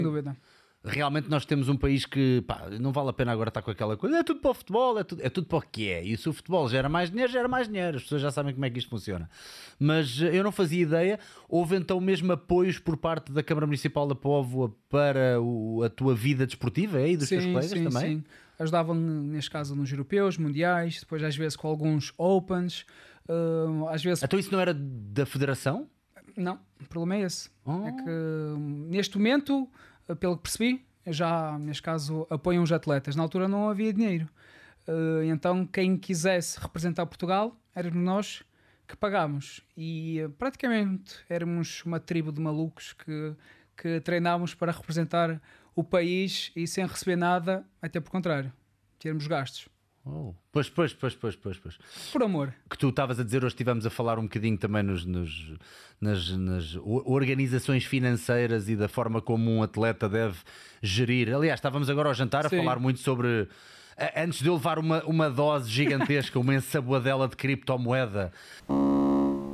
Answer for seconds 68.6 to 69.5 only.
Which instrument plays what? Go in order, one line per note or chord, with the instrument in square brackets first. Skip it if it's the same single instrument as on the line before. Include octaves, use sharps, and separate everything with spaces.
[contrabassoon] C#2